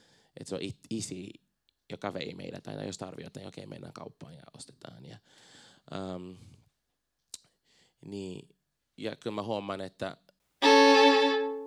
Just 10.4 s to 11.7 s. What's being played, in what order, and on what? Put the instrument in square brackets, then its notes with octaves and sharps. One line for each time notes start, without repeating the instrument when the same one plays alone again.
[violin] C#4 A4